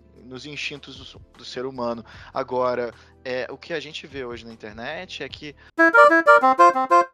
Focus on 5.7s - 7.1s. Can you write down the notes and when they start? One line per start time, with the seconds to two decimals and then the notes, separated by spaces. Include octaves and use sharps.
5.78 E4
5.94 A#4 D5
6.10 E4
6.26 A#4 D5
6.42 C4
6.59 F4 C5
6.74 C4
6.91 F4 C5